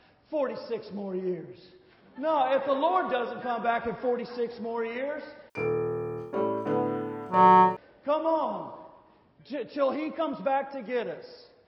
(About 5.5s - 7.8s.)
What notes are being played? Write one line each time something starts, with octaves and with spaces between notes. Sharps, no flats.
D#1 D7
A2 G3 C#4
A2 D3 B3
D#1 F#3 D5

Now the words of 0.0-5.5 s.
46 more years. No, if the Lord doesn't come back in 46 more years,